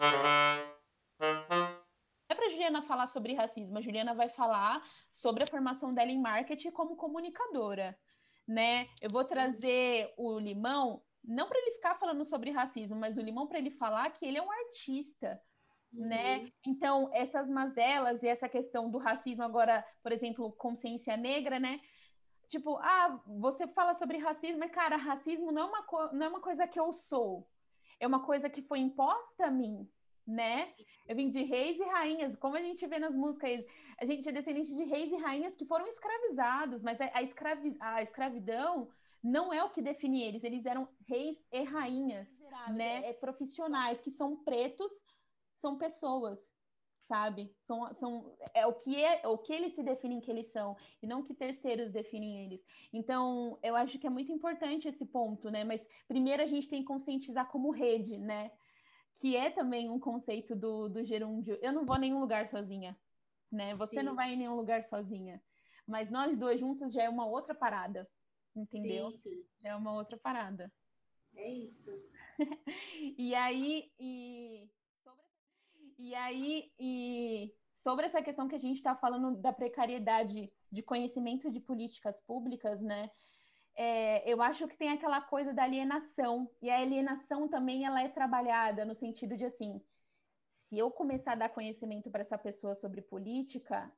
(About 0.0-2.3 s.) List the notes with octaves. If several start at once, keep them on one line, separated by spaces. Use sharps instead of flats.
D3
C#3
D3
D#3
F3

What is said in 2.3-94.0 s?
é para Juliana falar sobre racismo, a Juliana vai falar sobre a formação dela em marketing como comunicadora, né? Eu vou trazer o Limão, não para ele ficar falando sobre racismo, mas o Limão para ele falar que ele é um artista, né? Uhum. Então, essas mazelas e essa questão do racismo agora, por exemplo, consciência negra, né? Tipo, ah, você fala sobre racismo, mas cara, racismo não é uma, não é uma coisa que eu sou. É uma coisa que foi imposta a mim, né? Eu vim de reis e rainhas, como a gente vê nas músicas, a gente é descendente de reis e rainhas que foram escravizados, mas a, escravi, a escravidão não é o que define eles, eles eram reis e rainhas, né? É, profissionais que são pretos são pessoas, sabe? São, são, é o que é, é o que eles se definem que eles são, e não que terceiros definem eles. Então, eu acho que é muito importante esse ponto, né? Mas primeiro a gente tem que conscientizar como rede, né? Que é também um conceito do, do gerúndio. Eu não vou a nenhum lugar sozinha, né? Você Sim. não vai em nenhum lugar sozinha. Mas nós duas juntas já é uma outra parada, entendeu? Sim, sim. Já é uma outra parada. É isso. e aí, e e aí, e sobre essa questão que a gente está falando da precariedade de conhecimento de políticas públicas, né? É, eu acho que tem aquela coisa da alienação, e a alienação também ela é trabalhada no sentido de assim, se eu começar a dar conhecimento para essa pessoa sobre política,